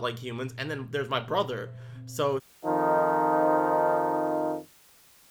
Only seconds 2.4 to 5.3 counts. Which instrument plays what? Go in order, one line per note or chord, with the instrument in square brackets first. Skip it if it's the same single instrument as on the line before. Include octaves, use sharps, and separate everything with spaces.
[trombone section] F2 D#3 F3 D#4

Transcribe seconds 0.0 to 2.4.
like humans, and then there's my brother. So